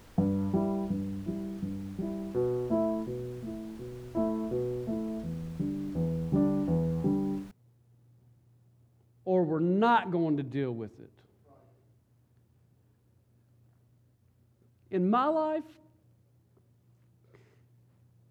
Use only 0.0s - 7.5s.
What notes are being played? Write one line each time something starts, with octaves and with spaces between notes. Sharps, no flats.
G2
G3 E4
G2
G3 E4
G2
G3 E4
B2
A3 E4
B2
A3 E4
B2
A3 E4
B2
A3 E4
E2
D3 G3 D4
E2
D3 G3 D4
E2
D3 G3 D4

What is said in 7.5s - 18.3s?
or we're not going to deal with it. In my life,